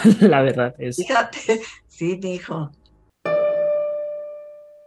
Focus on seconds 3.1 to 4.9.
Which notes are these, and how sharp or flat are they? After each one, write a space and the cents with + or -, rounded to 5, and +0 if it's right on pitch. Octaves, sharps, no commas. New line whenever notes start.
D5 +15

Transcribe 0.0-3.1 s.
la verdad. Es... Fíjate, sí, dijo.